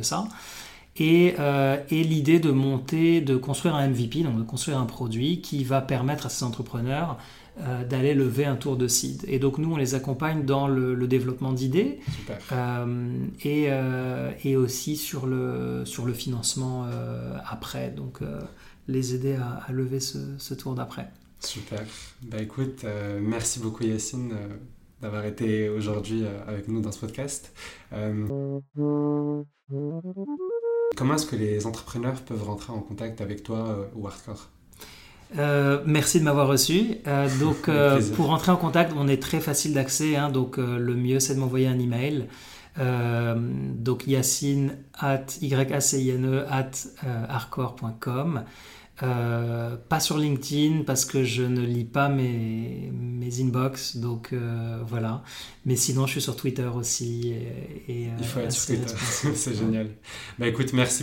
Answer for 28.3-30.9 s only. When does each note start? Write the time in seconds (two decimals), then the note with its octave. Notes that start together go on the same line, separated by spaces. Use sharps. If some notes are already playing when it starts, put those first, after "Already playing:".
Already playing: C#3
28.75 D3
29.69 C#3
29.79 D3
29.91 E3
30.03 F#3
30.15 G3
30.26 D4
30.38 F#4
30.50 A#4
30.61 A#4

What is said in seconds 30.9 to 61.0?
comment est-ce que les entrepreneurs peuvent rentrer en contact avec toi euh, ou Hardcore? Merci de m'avoir reçu. donc, pour rentrer en contact, on est très facile d'accès. Hein, donc, le mieux, c'est de m'envoyer un email. donc, yacine at yacine at hardcore.com. Euh, pas sur LinkedIn parce que je ne lis pas mes, mes inbox, donc euh, voilà. Mais sinon, je suis sur Twitter aussi. Et, Il faut être sur Twitter, c'est génial. Bah écoute, merci